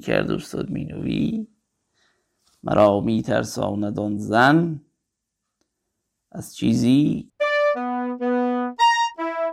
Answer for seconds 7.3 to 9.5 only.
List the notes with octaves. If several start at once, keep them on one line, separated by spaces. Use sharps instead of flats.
D5
B3
B3
A#5
E4